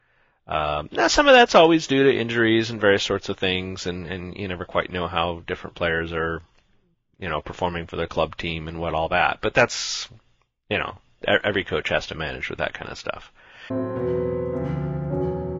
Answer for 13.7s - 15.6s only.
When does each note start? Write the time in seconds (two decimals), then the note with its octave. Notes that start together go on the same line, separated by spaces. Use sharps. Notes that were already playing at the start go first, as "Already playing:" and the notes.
Already playing: A2 F#3 A3 C4
13.94 E2 B2 F#3 B3
14.53 D2 C3 F3
15.10 E2 B2 F#3 C#4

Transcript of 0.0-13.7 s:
Um, now some of that's always due to injuries and various sorts of things, and, and you never quite know how different players are, you know, performing for their club team and what all that. But that's, you know, every coach has to manage with that kind of stuff.